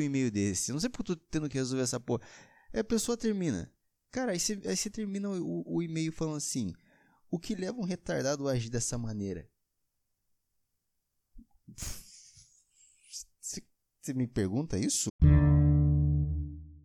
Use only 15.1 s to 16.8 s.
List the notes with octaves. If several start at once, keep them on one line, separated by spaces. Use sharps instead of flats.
D#2 D3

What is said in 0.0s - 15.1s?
um e-mail desse, eu não sei porque eu tô tendo que resolver essa porra. Aí a pessoa termina. Cara, aí você, aí você termina o, o e-mail falando assim: O que leva um retardado a agir dessa maneira? Você me pergunta isso?